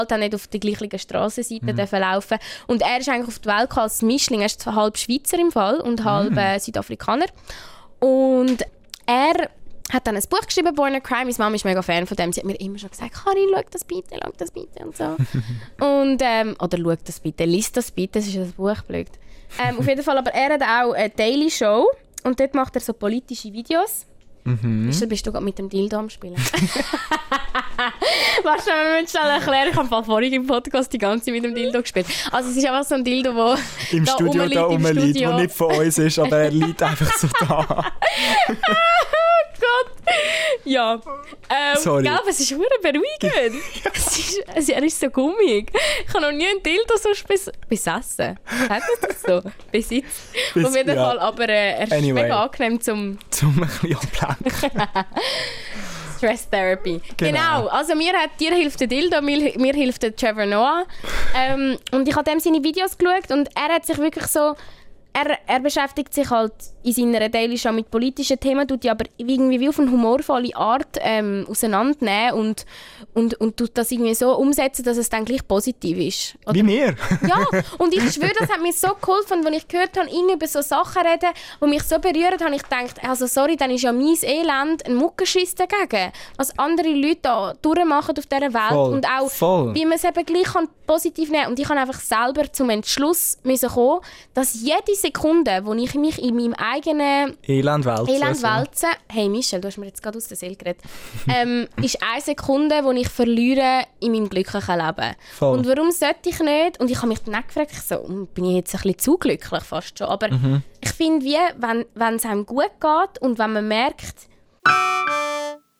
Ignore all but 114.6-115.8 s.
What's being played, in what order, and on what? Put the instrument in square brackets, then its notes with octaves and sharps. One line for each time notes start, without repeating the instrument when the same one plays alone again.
[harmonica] F#4 [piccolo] D6 [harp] E6 D#7 [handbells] F#6 G6
[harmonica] D4 [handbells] G6